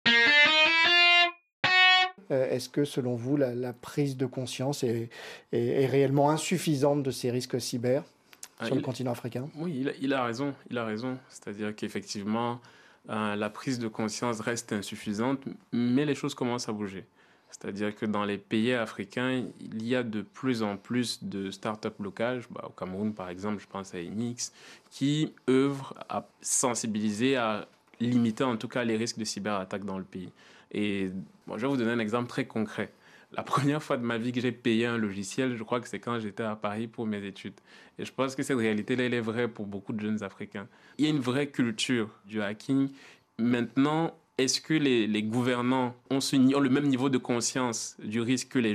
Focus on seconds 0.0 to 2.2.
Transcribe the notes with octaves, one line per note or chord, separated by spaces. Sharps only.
A#3
D4
D#4
E4
F4
F#4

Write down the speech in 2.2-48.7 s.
Est-ce que selon vous, la, prise de conscience est, réellement insuffisante de ces risques cyber ah, sur le continent africain? Oui, il a, raison. Il a raison. C'est-à-dire qu'effectivement, la prise de conscience reste insuffisante, mais les choses commencent à bouger. C'est-à-dire que dans les pays africains, il y a de plus en plus de startups locales. Bah, au Cameroun, par exemple, je pense à Enix, qui œuvrent à sensibiliser, à limiter en tout cas les risques de cyberattaque dans le pays. Et je vais vous donner un exemple très concret. La première fois de ma vie que j'ai payé un logiciel, je crois que c'est quand j'étais à Paris pour mes études. Et je pense que cette réalité-là, elle est vraie pour beaucoup de jeunes Africains. Il y a une vraie culture du hacking. Maintenant, est-ce que les, gouvernants ont, le même niveau de conscience du risque que les